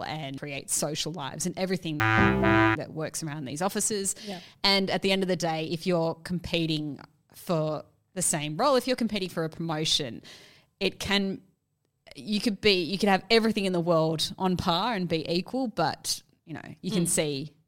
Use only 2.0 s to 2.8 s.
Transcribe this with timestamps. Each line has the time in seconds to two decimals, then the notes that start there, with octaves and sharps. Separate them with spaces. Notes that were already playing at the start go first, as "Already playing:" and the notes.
Already playing: A2
2.18 C2
2.42 A2 E4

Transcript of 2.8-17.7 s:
that works around these offices. Yeah. And at the end of the day, if you're competing for the same role, if you're competing for a promotion, it can you could be you could have everything in the world on par and be equal, but you know, you can mm. see